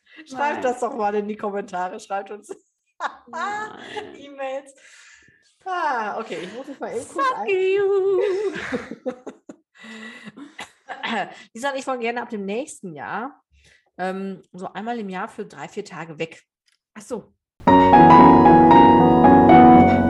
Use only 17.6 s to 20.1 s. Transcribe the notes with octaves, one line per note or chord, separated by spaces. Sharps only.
F#2 A#5
E3 B3 G#5
B5
F#2 A#5
E3 B3 G#5
F#2 A#5
E3 B3
F#2 G#5
E3 B3 F#5
F#1